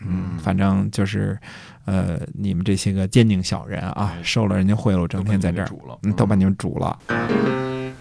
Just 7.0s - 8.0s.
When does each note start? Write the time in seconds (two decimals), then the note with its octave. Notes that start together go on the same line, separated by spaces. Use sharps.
7.09 G#1 A#2 F#6 G6
7.29 A2 C#3 G3 G#3 A#3
7.46 C3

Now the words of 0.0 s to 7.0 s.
嗯，反正就是。呃，你们这些个奸佞小人啊，受了人家贿赂，整天在这儿，嗯，都把你们煮了。